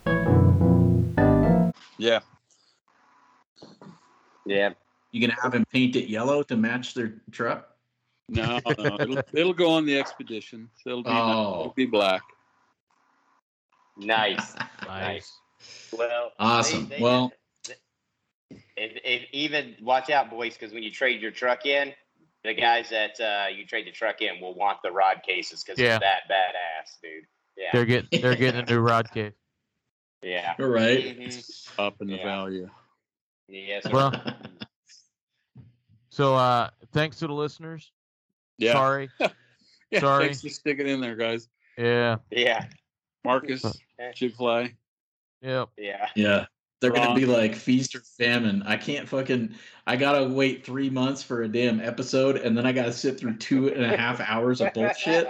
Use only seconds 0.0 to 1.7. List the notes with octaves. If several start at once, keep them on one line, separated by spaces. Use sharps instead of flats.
A#1 E3 A3 C#5 G#6
F#2 B2 D3 E3
F2 A#2 E3
G#1 B3 D4 G4 D#5 A6
E3 F3 A#3 E5